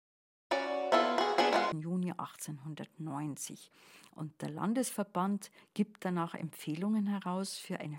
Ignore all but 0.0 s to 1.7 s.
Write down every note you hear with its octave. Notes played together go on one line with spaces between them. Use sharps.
C#4 F#4 D5
B3 E4 F4 A4
F#4 G#4
B3 D4 F#4 G#4
G#3 F4 F#5